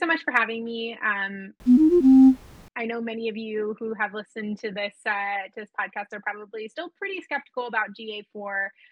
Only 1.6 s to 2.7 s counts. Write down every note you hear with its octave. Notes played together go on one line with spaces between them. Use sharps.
B3
D#4
F4
C4